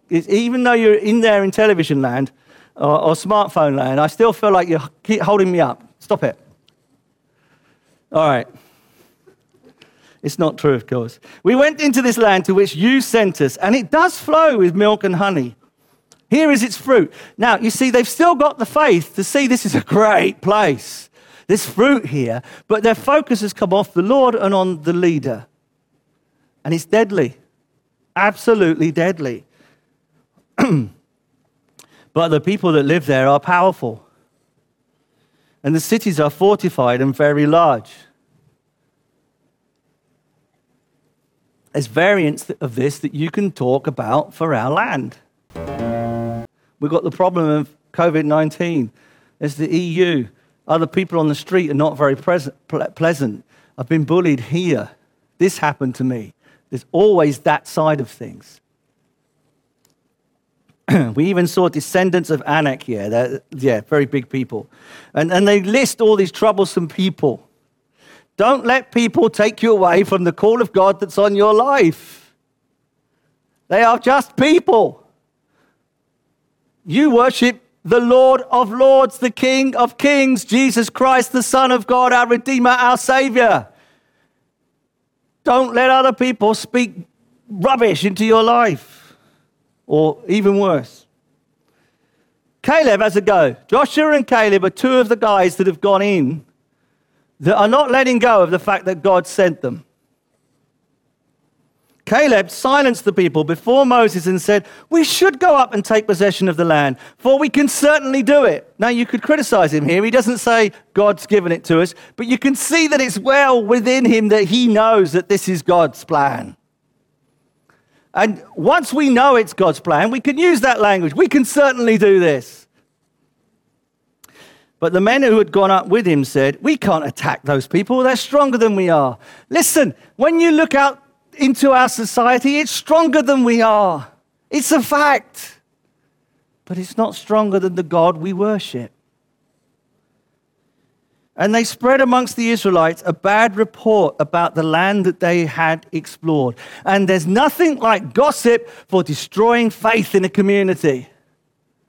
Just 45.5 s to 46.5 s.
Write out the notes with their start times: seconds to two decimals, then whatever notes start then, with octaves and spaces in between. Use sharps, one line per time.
45.55 E2
45.67 C#3
45.79 A#2